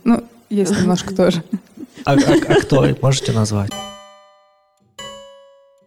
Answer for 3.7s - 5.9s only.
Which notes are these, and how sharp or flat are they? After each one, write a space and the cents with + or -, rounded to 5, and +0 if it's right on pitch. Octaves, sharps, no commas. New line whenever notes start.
D5 +30 G5 -25 B5 +25
C#5 +0 B5 +0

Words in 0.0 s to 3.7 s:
Ну, есть немножко тоже. А, а, а кто? Можете назвать?